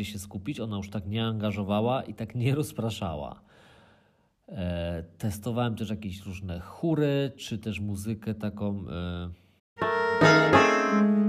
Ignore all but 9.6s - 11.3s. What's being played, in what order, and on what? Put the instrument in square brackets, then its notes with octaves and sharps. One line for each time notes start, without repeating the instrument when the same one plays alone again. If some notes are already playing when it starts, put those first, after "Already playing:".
[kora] A3 [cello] A#4
[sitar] D#3 G#4 [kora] D#4 A4 F5
[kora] A3 G#4 [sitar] C4 C#4
[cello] G#3